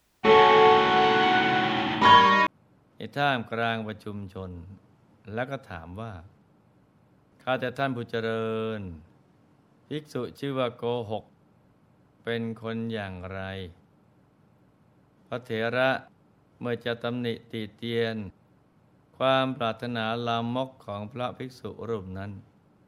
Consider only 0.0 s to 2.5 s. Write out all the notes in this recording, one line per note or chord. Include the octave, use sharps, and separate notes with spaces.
A2 D#3 C#4 F#4 A4 F#5
G3 D#4 A#4 B5 C#6 G#6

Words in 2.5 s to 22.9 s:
ในท่ามกลางประชุมชนแล้วก็ถามว่าข้าแต่ท่านผู้เจริญภิกษุชื่อว่าโกหกเป็นคนอย่างไรพระเถระเมื่อจะตำหนิตีเตียนความปรารถนาลามกของพระภิกษุรูปนั้น